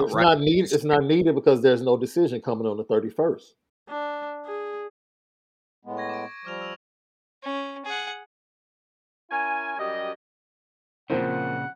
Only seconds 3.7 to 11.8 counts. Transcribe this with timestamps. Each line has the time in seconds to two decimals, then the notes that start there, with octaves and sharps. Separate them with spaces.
3.89 D4
4.46 G#4
5.85 A2 G#3 B3
5.97 C#6 G#6 A#6
6.09 D6 D7
6.45 F3 G3 D6 F6 F7
6.61 E6 F7
7.44 C#4
7.85 G#4 F#5
9.30 C#4 E4 A#4 G#5
9.78 F#2 G3 G4 D#5
11.10 A#2 C#3 F3 A#3 C4 F#5